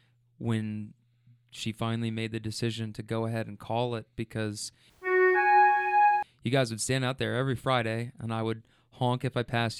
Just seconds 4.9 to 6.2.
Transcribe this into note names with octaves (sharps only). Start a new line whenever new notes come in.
F#4
G#5